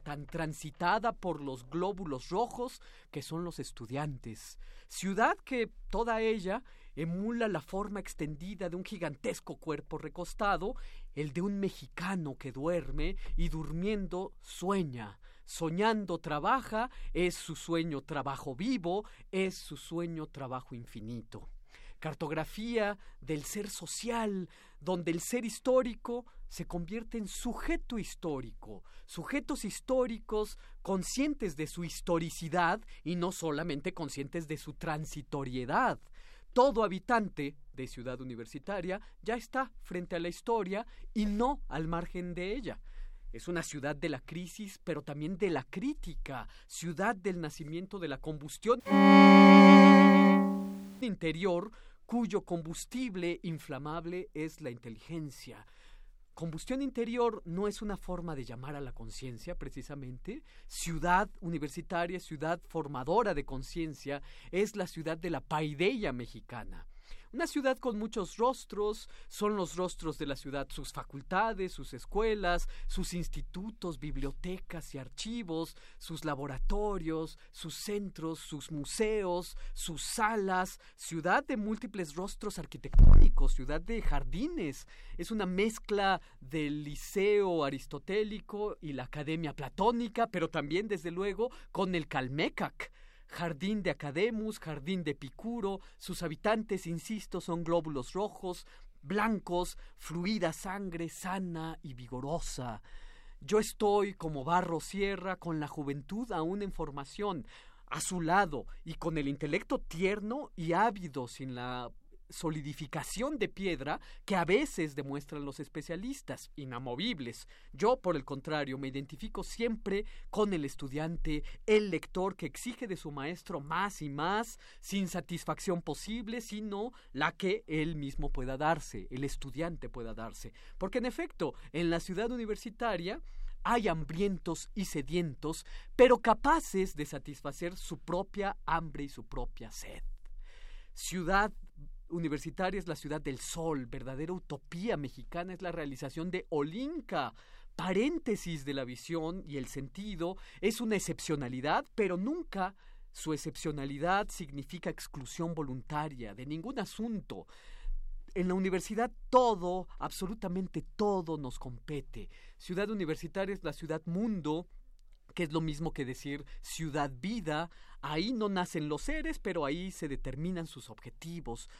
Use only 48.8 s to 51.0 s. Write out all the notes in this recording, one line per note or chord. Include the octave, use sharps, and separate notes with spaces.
G3 C#4